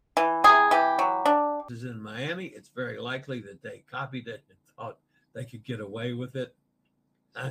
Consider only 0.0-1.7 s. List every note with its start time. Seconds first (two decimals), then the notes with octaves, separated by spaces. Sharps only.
0.17 E3
0.44 C3 G#4
0.71 E3 G4
0.99 F#3
1.26 D4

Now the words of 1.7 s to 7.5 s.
is in Miami. It's very likely that they copied it and thought they could get away with it. I